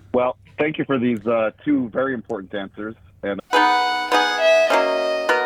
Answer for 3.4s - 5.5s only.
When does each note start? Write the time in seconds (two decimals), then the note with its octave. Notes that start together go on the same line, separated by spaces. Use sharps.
3.53 B3 D#4 G#4 B4 F#5
4.12 B3 D#4 G#4 F#5
4.41 E5
4.70 F#3 A#3 C#4 D#5
5.29 B3 F#4 A#4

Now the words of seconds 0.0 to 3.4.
Well, thank you for these uh, two very important answers, and